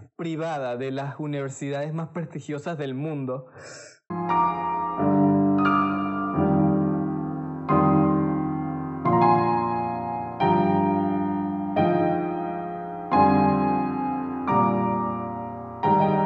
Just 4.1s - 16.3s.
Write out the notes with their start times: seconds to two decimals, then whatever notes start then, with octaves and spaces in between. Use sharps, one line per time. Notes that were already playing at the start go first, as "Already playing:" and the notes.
Already playing: G#2 F3 G#5 C6
4.29 A#5 D6
4.98 G2 D3 G3
5.58 D#6
5.65 D6 F6
6.33 F2 D#3 G3
7.69 F2 D#3 G3 C6 D#6
9.05 A#2 F3 C6
9.13 A#5
9.21 G#5 C6
10.40 G2 F3 G5 A#5
11.76 G#2 F3 D#5 G5
13.12 F2 D3 G3 G#5 C6
14.47 A#2 G3 A#5 D6
15.83 G#2 D#3 G3 G5 A#5
16.00 D#5 G5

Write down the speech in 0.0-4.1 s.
privada de las universidades más prestigiosas del mundo,